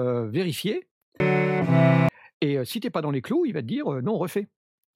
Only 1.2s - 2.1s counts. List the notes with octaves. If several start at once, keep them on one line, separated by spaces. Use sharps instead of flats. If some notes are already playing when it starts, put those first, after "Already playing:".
Already playing: D3 F#3
C3 E3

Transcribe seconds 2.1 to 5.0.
Et si t'es pas dans les clous, il va te dire non refais.